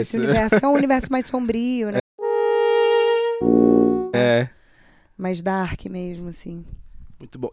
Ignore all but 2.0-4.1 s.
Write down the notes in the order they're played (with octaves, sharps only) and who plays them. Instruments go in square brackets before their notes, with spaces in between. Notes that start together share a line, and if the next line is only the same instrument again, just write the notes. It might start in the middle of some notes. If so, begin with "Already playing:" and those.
[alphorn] G#4 [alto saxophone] A#4
[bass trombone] A#1 [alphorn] F#4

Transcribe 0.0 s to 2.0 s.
esse universo, que é um universo mais sombrio, né?